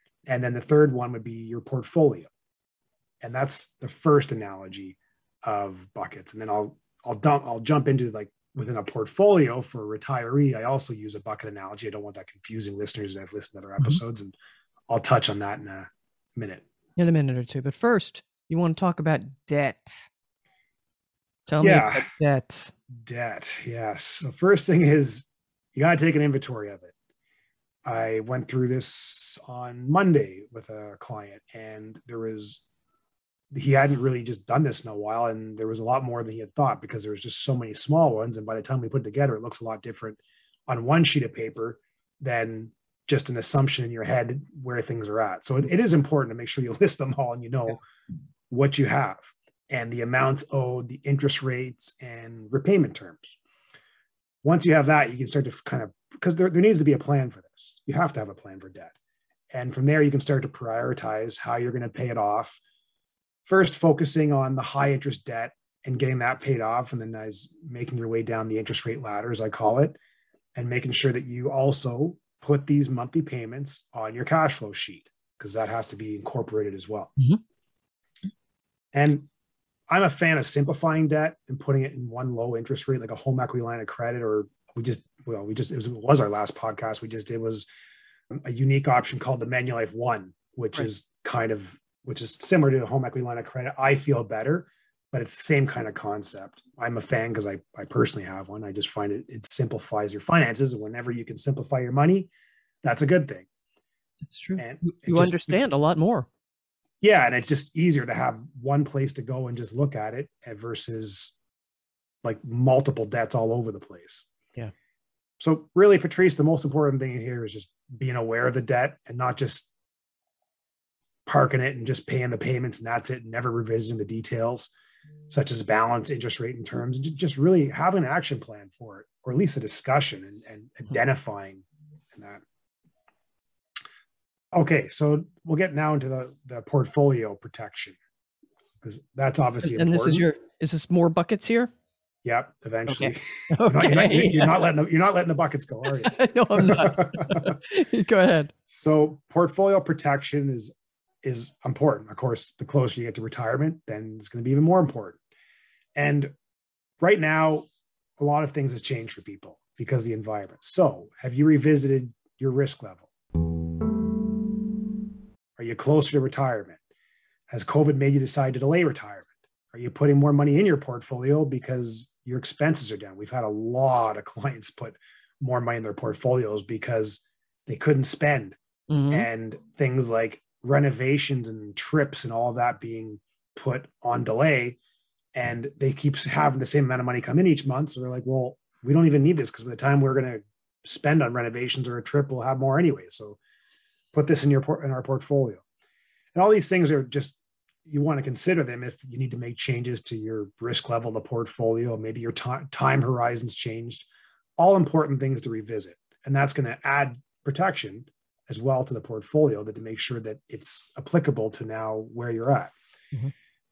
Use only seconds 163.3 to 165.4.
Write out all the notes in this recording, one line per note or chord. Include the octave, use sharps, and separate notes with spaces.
E2
E3 G3 A3